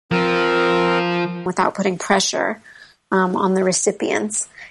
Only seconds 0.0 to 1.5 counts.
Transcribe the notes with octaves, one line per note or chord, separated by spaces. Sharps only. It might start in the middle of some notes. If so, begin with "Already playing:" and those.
F3 C4 A#4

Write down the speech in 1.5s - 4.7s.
without putting pressure um, on the recipients.